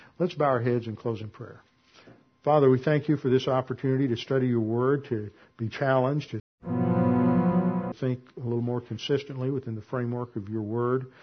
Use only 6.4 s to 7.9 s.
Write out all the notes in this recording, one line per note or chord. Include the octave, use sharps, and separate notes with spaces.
G#2 B2 F3 F#3 B3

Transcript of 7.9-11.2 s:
think a little more consistently within the framework of your word,